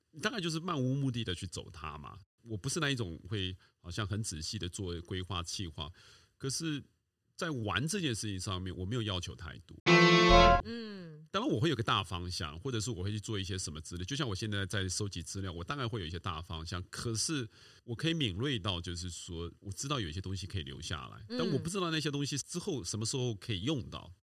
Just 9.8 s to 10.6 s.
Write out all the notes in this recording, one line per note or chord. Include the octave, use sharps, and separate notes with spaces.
E3 F3 A3
E1 C#5 F5 C6